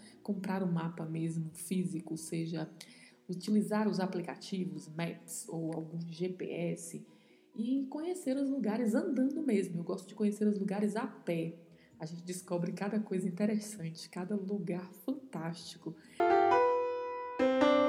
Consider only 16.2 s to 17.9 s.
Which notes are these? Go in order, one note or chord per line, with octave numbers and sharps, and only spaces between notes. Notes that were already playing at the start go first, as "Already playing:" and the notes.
Already playing: F4 G4 A4
G4
B4
C4
D4